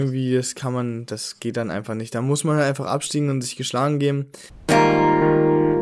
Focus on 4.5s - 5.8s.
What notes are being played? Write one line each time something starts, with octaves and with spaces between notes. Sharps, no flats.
G#2 D#3 G3 A#3 F4 A#4
D#3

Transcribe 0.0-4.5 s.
irgendwie, das kann man, das geht dann einfach nicht. Da muss man halt einfach abstiegen und sich geschlagen geben.